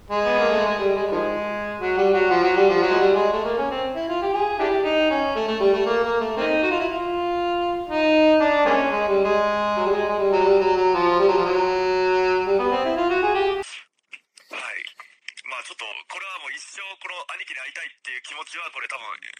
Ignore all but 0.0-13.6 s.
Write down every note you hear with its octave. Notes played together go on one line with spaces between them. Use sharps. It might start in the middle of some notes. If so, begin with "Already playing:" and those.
G#3
B3
A#3
A3
G#3
G3
G#3
G3
D#3 F3 G#3
F#3
G3
F#3
F3
F#3
G3
F3
F#3
G#3
G3
G#3
A3
A#3
C#4
C4
E4
F4
G4
G#4
D4 E4 G4
D#4
C#4
A3
A3
G3
A3
A#3
A#3
A3
A#3 C4 D#4
F#4
F4
E4
F4
D#4
D4
G#3 A#3 C#4
G#3
G3
G#3
F#3
G3
G#3
G#3
G3
F#3
G3
F#3
F#3
F3
G3
F#3
F3
F#3
G3
B3
C4
E4
F4
F#4
G#4
G4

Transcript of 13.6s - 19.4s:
はい。まあちょっと、これはもう一生この兄貴に会いたいっていう気持ちは、これ多分、